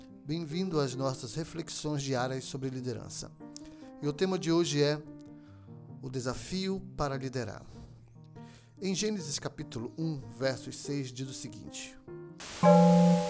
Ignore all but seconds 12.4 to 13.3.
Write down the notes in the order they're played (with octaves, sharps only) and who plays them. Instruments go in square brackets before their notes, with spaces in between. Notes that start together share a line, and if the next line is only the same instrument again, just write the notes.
[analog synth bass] F3 [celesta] B4 D5 G#5 C6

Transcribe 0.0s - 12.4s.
bem-vindo às nossas reflexões diárias sobre liderança. E o tema de hoje é o desafio para liderar. Em Gênesis capítulo 1, versos 6 diz o seguinte: